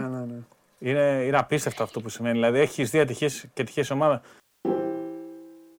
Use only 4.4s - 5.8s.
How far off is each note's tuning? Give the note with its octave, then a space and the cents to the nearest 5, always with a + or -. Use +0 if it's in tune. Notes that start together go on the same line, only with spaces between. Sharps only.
E3 +0 G4 +0 C5 +10